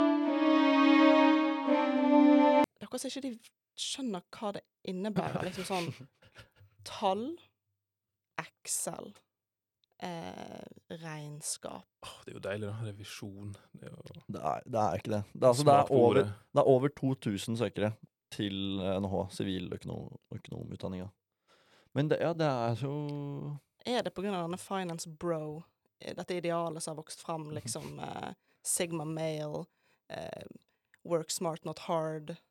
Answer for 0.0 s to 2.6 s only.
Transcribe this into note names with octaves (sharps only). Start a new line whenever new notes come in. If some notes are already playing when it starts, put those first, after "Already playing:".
Already playing: D4 E4
C#4 D#4
C4 D4
C4 D4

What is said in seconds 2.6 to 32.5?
Det er akkurat som ikke de skjønner hva det innebærer. Liksom sånn tall, Excel, eh, regnskap. Oh, det er jo deilig, da. Revisjon. Det er jo Det er, det er ikke det. Det er, altså, det er, over, det er over 2000 søkere til NHH, siviløkonomutdanninga. Men det, ja, det er så Er det på grunn av denne finance bro, eh, dette idealet som har vokst fram, liksom eh, Sigma male, eh, work smart, not hard